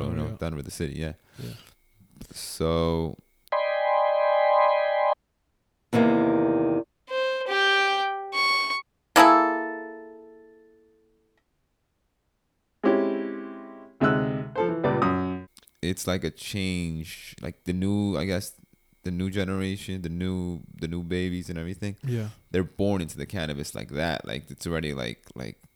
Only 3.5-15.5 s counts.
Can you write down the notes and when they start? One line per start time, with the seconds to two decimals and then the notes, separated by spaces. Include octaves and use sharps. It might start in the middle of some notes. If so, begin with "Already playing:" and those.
3.52 D5 D#5 G5 G#5 B5 C6
5.93 E2 C3 D#3 G#3 A#3
7.10 C5
7.48 G4 G5
8.34 C#6
9.16 A#3 E4 G#4 A4
12.83 G#3 C4 C#4 E4 G4 C#5
14.00 D2 C3 G#3 D#4 E6 F#6
14.55 F3 A4 C5
14.68 E3
14.84 C#2 A#2 G3 B4 D5
15.02 F#2 D#6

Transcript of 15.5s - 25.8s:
it's like a change. Like the new, I guess, the new generation, the new the new babies and everything. Yeah. They're born into the cannabis like that. Like it's already like like